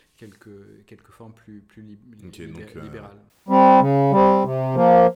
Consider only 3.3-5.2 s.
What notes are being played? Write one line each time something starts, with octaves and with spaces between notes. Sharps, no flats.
G3 C4
C#3
G3 C4
C3
F3 A#3